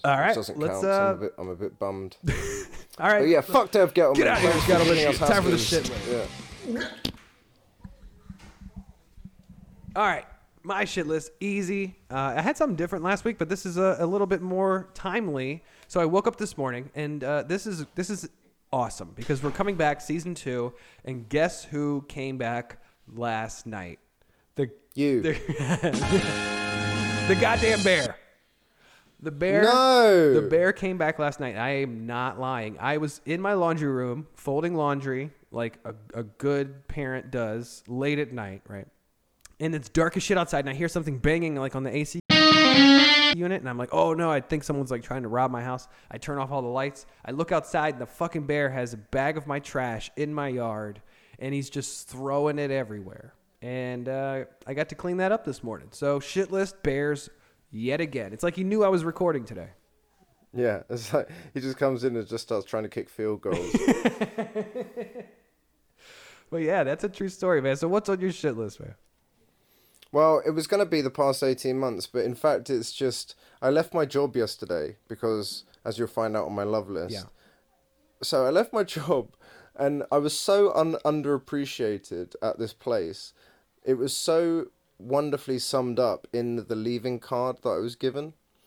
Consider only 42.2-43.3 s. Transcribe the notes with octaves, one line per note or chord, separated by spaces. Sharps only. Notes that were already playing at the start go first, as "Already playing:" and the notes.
D#4
D#4
C4
C#4
D4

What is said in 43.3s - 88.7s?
unit, and I'm like, oh no, I think someone's like trying to rob my house. I turn off all the lights. I look outside, and the fucking bear has a bag of my trash in my yard, and he's just throwing it everywhere. And uh, I got to clean that up this morning. So shit list bears yet again. It's like he knew I was recording today. Yeah, it's like he just comes in and just starts trying to kick field goals. But yeah, that's a true story, man. So what's on your shit list, man? Well, it was going to be the past 18 months, but in fact, it's just. I left my job yesterday because, as you'll find out on my love list. Yeah. So I left my job and I was so un- underappreciated at this place. It was so wonderfully summed up in the leaving card that I was given.